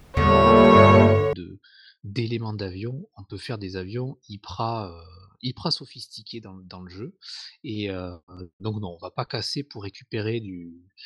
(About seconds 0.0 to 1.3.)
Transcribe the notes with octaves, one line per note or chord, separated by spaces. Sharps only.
E2 A#2 D3 G3 A3 C#5
G2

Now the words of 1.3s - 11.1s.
de d'éléments d'avion, on peut faire des avions hyper euh, hyper sophistiqués dans, dans le jeu. Et euh, donc non, on va pas casser pour récupérer du,